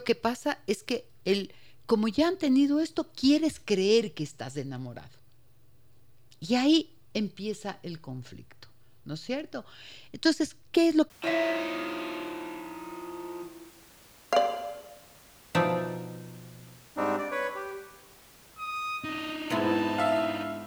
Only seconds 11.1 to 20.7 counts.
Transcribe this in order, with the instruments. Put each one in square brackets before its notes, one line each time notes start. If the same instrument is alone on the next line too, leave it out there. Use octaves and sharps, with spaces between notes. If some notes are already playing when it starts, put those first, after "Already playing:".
[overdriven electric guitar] F3 D#4 [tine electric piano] E4 [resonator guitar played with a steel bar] C#5 D#5 E5
[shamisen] D5 F5
[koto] B2 F3 D#4 D5 E5
[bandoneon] G#2 G3 C4 D4 D#4
D5
B4 C#5
G4
[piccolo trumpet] D#6
[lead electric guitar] D4 D#4 [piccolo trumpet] D#5
[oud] G#2 B3 E4 [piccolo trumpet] A5
[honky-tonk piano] E5 F5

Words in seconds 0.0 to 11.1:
que pasa es que el, como ya han tenido esto, quieres creer que estás enamorado. Y ahí empieza el conflicto, ¿no es cierto? Entonces, ¿qué es lo